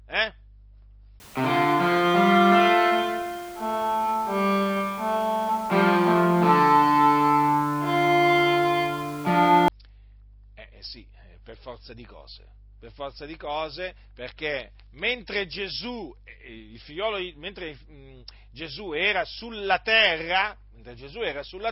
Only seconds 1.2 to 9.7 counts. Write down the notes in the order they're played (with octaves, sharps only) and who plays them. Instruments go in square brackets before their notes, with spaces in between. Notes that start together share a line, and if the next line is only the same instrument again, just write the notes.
[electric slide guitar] C3
[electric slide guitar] D3 [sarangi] F4
[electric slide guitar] F3 [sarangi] F4
[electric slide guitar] G3
A3
[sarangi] A3
G3
A3
[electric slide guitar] F3 [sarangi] G3
[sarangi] A3
[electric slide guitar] D3 [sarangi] A4
[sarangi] F4
[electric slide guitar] F3 [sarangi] D4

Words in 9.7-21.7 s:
Eh, eh sì, eh, per forza di cose. Per forza di cose, perché mentre Gesù, figliolo, mentre mm, Gesù era sulla terra, mentre Gesù era sulla